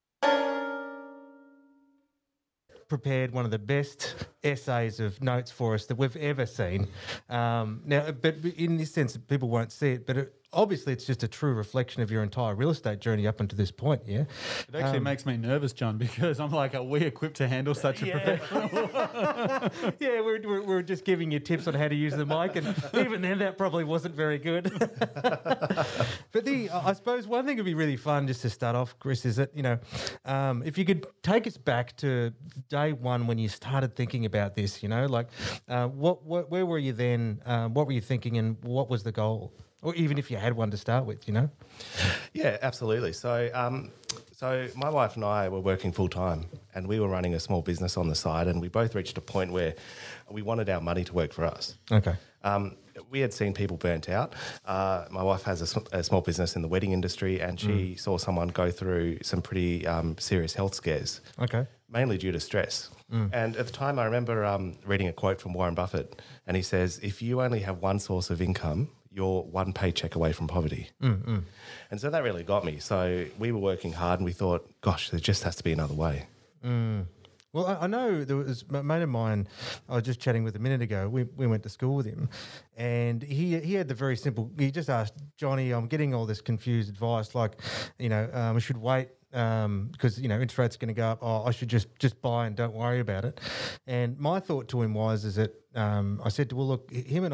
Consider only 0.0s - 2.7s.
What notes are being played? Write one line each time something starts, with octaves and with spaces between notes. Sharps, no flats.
C#4 D4 A#4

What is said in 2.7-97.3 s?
prepared one of the best essays of notes for us that we've ever seen. Um, now, but in this sense, people won't see it, but it, obviously, it's just a true reflection of your entire real estate journey up until this point. Yeah. It actually makes me nervous, John, because I'm like, are we equipped to handle such a professional? yeah, we're, we're, we're just giving you tips on how to use the mic, and even then, that probably wasn't very good. but the, I suppose one thing would be really fun just to start off, Chris, is that you know, um, if you could take us back to day one when you started thinking about this, you know, like uh, what, what, where were you then? Um, what were you thinking, and what was the goal? Or even if you had one to start with, you know. Yeah, absolutely. So, um, so my wife and I were working full time, and we were running a small business on the side, and we both reached a point where we wanted our money to work for us. Okay. Um, we had seen people burnt out. Uh, my wife has a, sm- a small business in the wedding industry, and she saw someone go through some pretty um, serious health scares, Okay. mainly due to stress. And at the time, I remember um, reading a quote from Warren Buffett, and he says, "If you only have one source of income, you're one paycheck away from poverty." Mm, mm. And so that really got me. So we were working hard, and we thought, "Gosh, there just has to be another way." Mm. Well, I, I know there was a mate of mine. I was just chatting with a minute ago. We, we went to school with him, and he he had the very simple. He just asked Johnny, "I'm getting all this confused advice. Like, you know, um, I should wait." Um, because you know interest rates are going to go up. Oh, I should just just buy and don't worry about it. And my thought to him was, is that um, I said, well, look, him and